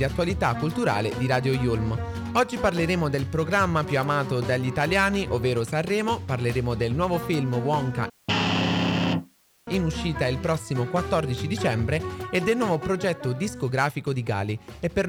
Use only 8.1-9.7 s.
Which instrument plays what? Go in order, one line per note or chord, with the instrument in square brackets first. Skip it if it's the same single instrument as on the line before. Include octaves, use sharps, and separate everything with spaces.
[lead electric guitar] F2 G#2